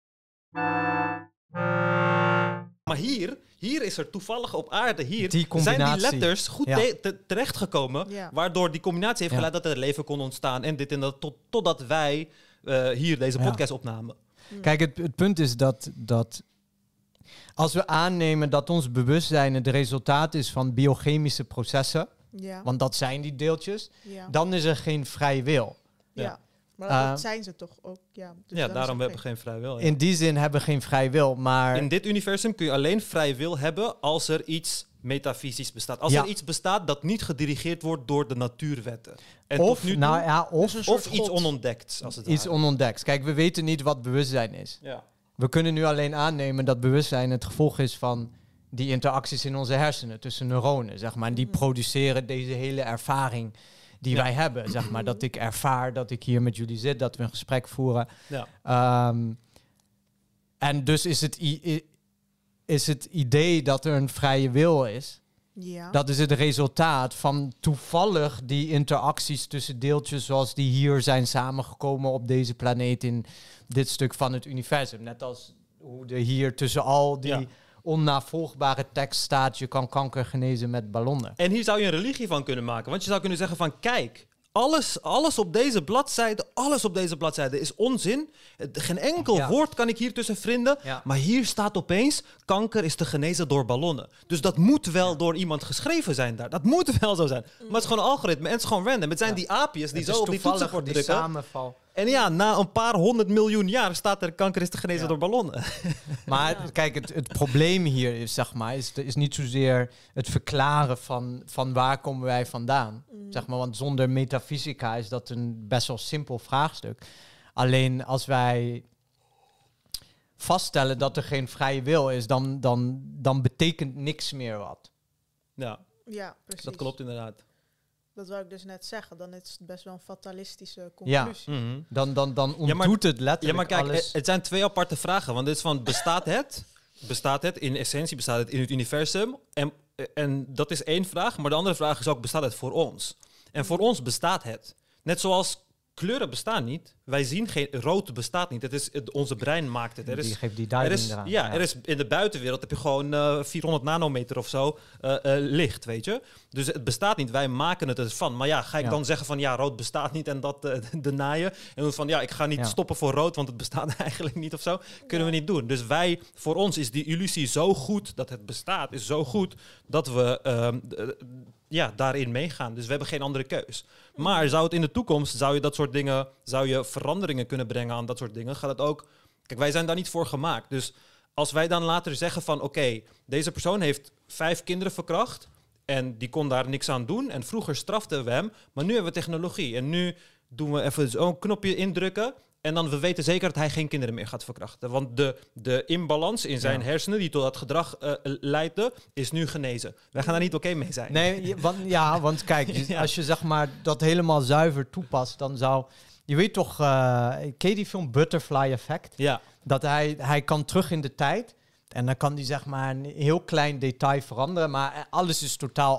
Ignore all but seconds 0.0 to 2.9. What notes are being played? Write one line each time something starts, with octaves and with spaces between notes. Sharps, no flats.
G#2 E3 D4 E4 F#5 A5
A#2 D#3 F3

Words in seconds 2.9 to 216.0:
Maar hier, hier is er toevallig op aarde, hier Die zijn die letters goed Ja. te- te- terechtgekomen. Ja. Waardoor die combinatie heeft Ja. geleid dat er leven kon ontstaan. En dit en dat, tot, totdat wij eh, hier deze Ja. podcast opnamen. Kijk, het, het punt is dat, dat als we aannemen dat ons bewustzijn het resultaat is van biochemische processen, Ja. want dat zijn die deeltjes, ja. dan is er geen vrij wil. ja. Ja. Maar Eh, dat zijn ze toch ook. Ja, dus ja, daarom hebben we geen vrij wil. ja. In die zin hebben we geen vrij wil, maar In dit universum kun je alleen vrij wil hebben als er iets metafysisch bestaat. Als Ja. er iets bestaat dat niet gedirigeerd wordt door de natuurwetten. En of, nu nou ja, of Dus iets onontdekt, als het iets onontdekt. Kijk, we weten niet wat bewustzijn is. Ja. We kunnen nu alleen aannemen dat bewustzijn het gevolg is van die interacties in onze hersenen tussen neuronen, zeg maar. En die produceren deze hele ervaring die Ja. wij hebben, zeg maar. Dat ik ervaar dat ik hier met jullie zit, dat we een gesprek voeren. Ja. Ehm, en dus is het, is het idee dat er een vrije wil is, Ja. dat is het resultaat van toevallig die interacties tussen deeltjes zoals die hier zijn samengekomen op deze planeet in dit stuk van het universum. Net als hoe er hier tussen al die Ja. onnavolgbare tekst staat, je kan kanker genezen met ballonnen. En hier zou je een religie van kunnen maken. Want je zou kunnen zeggen van kijk, alles, alles op deze bladzijde, alles op deze bladzijde is onzin. Geen enkel Ja. woord kan ik hier tussen vinden. Ja. Maar hier staat opeens, kanker is te genezen door ballonnen. Dus dat moet wel door iemand geschreven zijn daar. Dat moet wel zo zijn. Maar het is gewoon een algoritme en het is gewoon random. Het zijn die aapjes die zo op die drukken. samenval. En ja, na een paar honderd miljoen jaar staat er kanker is te genezen Ja. door ballonnen. Maar Ja. kijk, het, het probleem hier is, zeg maar, is, is niet zozeer het verklaren van, van waar komen wij vandaan. Zeg maar, want zonder metafysica is dat een best wel simpel vraagstuk. Alleen als wij vaststellen dat er geen vrije wil is, dan, dan, dan betekent niks meer wat. Ja, Ja, precies. dat klopt inderdaad. Dat wou ik dus net zeggen. Dan is het best wel een fatalistische Ja. conclusie. Mhm. Dan, dan, dan ontdoet Ja, maar- het Ja, letterlijk maar kijk, alles. het zijn twee aparte vragen. Want dit is van, bestaat het? Bestaat het? In essentie bestaat het in het universum. En, en dat is één vraag. Maar de andere vraag is ook, bestaat het voor ons? En voor ons bestaat het. Net zoals kleuren bestaan niet. Wij zien geen... Rood bestaat niet. Het is, het- onze brein maakt het. Er die is, geeft die er is, eraan. ja, er is in de buitenwereld heb je gewoon eh, 400 nanometer of zo eh, eh, licht, weet je. Dus het bestaat niet, wij maken het ervan. Maar ja, ga ik Ja. dan zeggen van ja, rood bestaat niet en dat eh, de naaien. En dan van ja, ik ga niet Ja. stoppen voor rood, want het bestaat eigenlijk niet of zo. Kunnen we niet doen. Dus wij, voor ons is die illusie zo goed dat het bestaat, is zo goed dat we ehm, eh, ja, daarin meegaan. Dus we hebben geen andere keus. Maar zou het in de toekomst, zou je dat soort dingen, zou je veranderingen kunnen brengen aan dat soort dingen, gaat het ook. Kijk, wij zijn daar niet voor gemaakt. Dus als wij dan later zeggen van oké, deze persoon heeft vijf kinderen verkracht en die kon daar niks aan doen. En vroeger straften we hem, maar nu hebben we technologie. En nu doen we even zo'n knopje indrukken. En dan we weten zeker dat hij geen kinderen meer gaat verkrachten. Want de, de imbalans in zijn Ja. hersenen die tot dat gedrag eh, leidde, is nu genezen. Wij gaan daar niet oké mee zijn. Nee, want, ja, want kijk, Ja. als je zeg maar dat helemaal zuiver toepast, dan zou... Je weet toch, eh ken je die film Butterfly Effect? Ja, Dat hij, hij kan terug in de tijd. En dan kan hij zeg maar een heel klein detail veranderen, maar alles is totaal